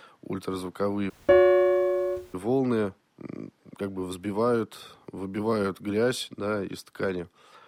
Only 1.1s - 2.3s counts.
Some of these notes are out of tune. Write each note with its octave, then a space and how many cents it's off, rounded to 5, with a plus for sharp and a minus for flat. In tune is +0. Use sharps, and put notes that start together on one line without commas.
F#4 -40 C#5 +30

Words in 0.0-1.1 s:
ультразвуковые